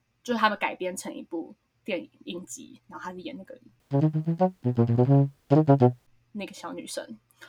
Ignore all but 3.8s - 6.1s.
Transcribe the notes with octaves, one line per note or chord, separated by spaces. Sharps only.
C#3
D#3
D#3
E3
F#3
B2
A#2
A#2
B2
C#3
C#3
D#3
C#3
B2